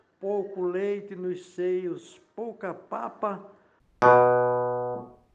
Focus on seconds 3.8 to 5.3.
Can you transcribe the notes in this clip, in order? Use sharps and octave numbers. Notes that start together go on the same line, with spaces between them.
B2